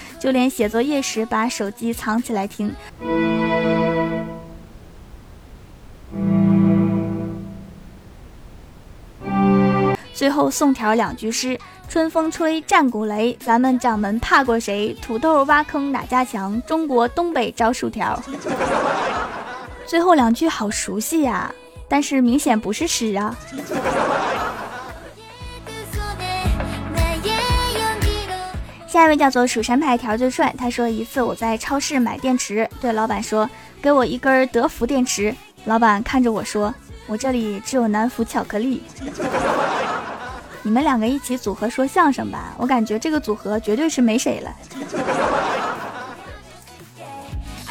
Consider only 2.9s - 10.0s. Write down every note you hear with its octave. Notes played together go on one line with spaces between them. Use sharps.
E3 A3 E4 B4
A2 E3 G3
C3 G3 D4 G4